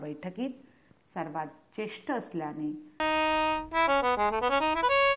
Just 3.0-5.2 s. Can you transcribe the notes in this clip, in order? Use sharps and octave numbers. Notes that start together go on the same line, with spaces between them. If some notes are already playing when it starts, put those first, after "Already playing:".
Already playing: D#4
E4
C#4
B3
G#3
A3
B3
C#4
D#4
E4
B4
C#5